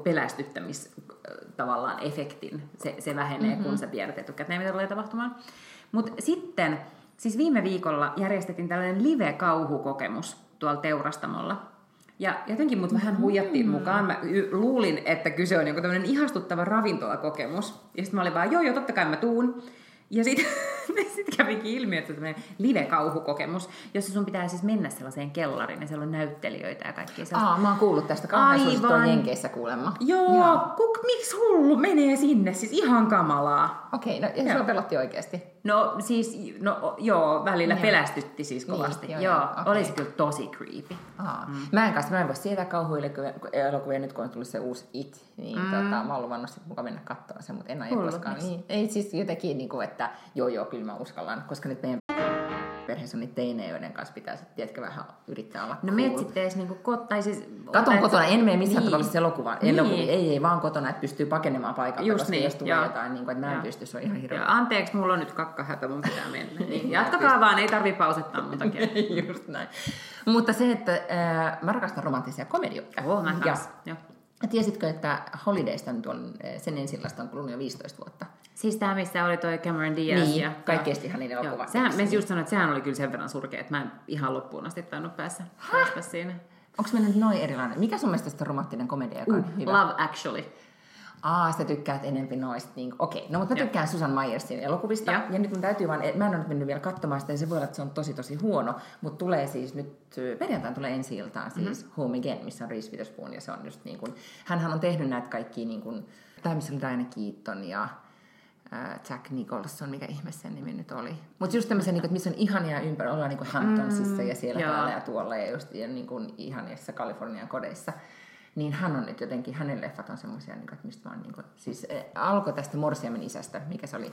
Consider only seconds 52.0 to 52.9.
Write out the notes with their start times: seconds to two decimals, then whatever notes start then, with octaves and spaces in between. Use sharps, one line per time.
52.09 D4
52.17 C#2 C3 D#3 G#3 D#4
52.48 D#2 D#3 G#3